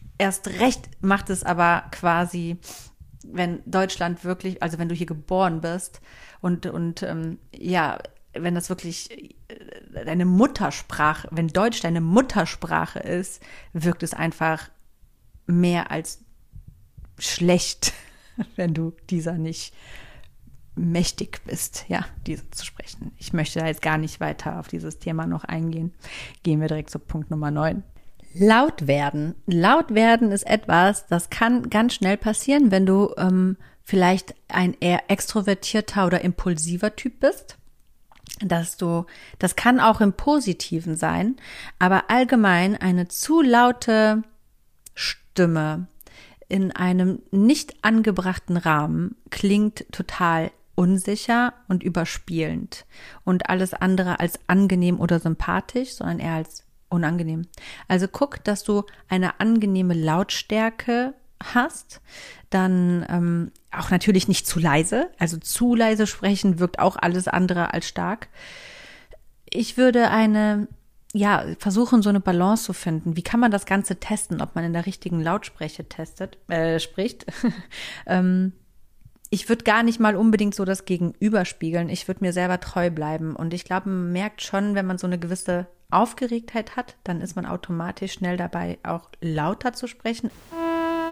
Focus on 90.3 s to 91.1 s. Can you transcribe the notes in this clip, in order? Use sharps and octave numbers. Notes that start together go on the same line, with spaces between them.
E4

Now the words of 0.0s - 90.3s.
erst recht macht es aber quasi, wenn Deutschland wirklich, also wenn du hier geboren bist und, und ähm, ja, wenn das wirklich deine Muttersprache, wenn Deutsch deine Muttersprache ist, wirkt es einfach mehr als schlecht, wenn du dieser nicht mächtig bist, ja, diese zu sprechen. Ich möchte da jetzt gar nicht weiter auf dieses Thema noch eingehen. Gehen wir direkt zu Punkt Nummer 9. Laut werden. Laut werden ist etwas, das kann ganz schnell passieren, wenn du ähm, vielleicht ein eher extrovertierter oder impulsiver Typ bist dass du, das kann auch im Positiven sein, aber allgemein eine zu laute Stimme in einem nicht angebrachten Rahmen klingt total unsicher und überspielend und alles andere als angenehm oder sympathisch, sondern eher als unangenehm. Also guck, dass du eine angenehme Lautstärke hast, dann ähm, auch natürlich nicht zu leise. Also zu leise sprechen wirkt auch alles andere als stark. Ich würde eine ja, versuchen, so eine Balance zu finden. Wie kann man das Ganze testen, ob man in der richtigen Lautspreche testet, äh, spricht? ähm, ich würde gar nicht mal unbedingt so das Gegenüber spiegeln. Ich würde mir selber treu bleiben. Und ich glaube, man merkt schon, wenn man so eine gewisse Aufgeregtheit hat, dann ist man automatisch schnell dabei, auch lauter zu sprechen.